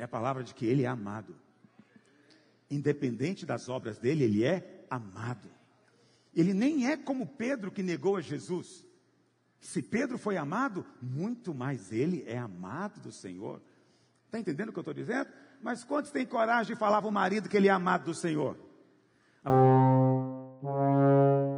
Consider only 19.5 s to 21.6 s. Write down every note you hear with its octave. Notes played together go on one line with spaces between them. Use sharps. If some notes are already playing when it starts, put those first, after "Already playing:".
Already playing: C3
C#3